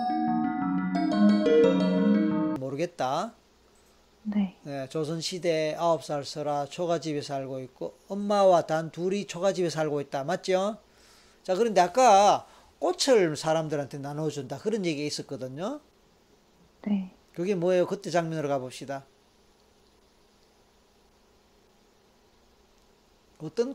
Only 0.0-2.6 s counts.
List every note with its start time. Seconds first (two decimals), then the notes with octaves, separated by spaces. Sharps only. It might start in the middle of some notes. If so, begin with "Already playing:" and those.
Already playing: A#3 F#5
0.10 D#4
0.28 F3
0.44 C#4
0.62 F#3
0.78 C#4
0.95 D#4 F5
1.12 G#3 D#5
1.29 D#4 D#5
1.46 C#4 A#4
1.64 F#3 C5
1.80 C#4 D#5
1.98 G#3
2.14 D#4
2.31 F3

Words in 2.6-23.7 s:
모르겠다. 네, 네, 조선시대 9살 설아 초가집에 살고 있고 엄마와 단 둘이 초가집에 살고 있다. 맞죠? 자, 그런데 아까 꽃을 사람들한테 나눠준다. 그런 얘기가 있었거든요. 네. 그게 뭐예요? 그때 장면으로 가봅시다. 어떤